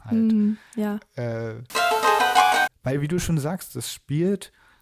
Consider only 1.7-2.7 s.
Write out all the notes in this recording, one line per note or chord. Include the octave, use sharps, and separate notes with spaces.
C5 E5 F5
A4
G#4 A4 C5 D#5
B4 F#5 G5
F#5 G#5 C6 D6
D#4 F#5 G5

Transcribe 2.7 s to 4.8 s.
weil, wie du schon sagst, das spielt